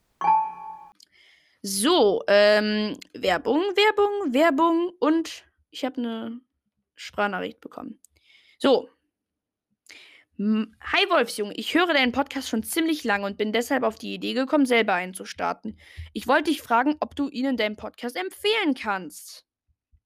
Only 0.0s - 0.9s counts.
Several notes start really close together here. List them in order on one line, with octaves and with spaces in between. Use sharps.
C#6 G#5 A5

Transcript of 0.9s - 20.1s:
So, ähm, Werbung, Werbung, Werbung und ich habe eine Sprachnachricht bekommen. So. Hi Wolfsjunge, ich höre deinen Podcast schon ziemlich lange und bin deshalb auf die Idee gekommen, selber einen zu starten. Ich wollte dich fragen, ob du ihnen deinen Podcast empfehlen kannst.